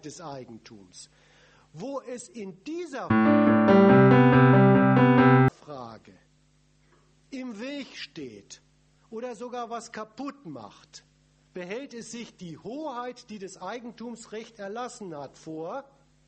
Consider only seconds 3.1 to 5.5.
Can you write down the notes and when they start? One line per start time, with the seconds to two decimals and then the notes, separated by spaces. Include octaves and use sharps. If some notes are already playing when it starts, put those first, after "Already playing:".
Already playing: A2
3.25 D4
3.47 A2
3.68 G3
3.89 C3
4.11 B3
4.32 C3
4.53 G3
4.75 C3
4.96 B3
5.18 C3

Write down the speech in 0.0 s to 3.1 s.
des Eigentums. Wo es in dieser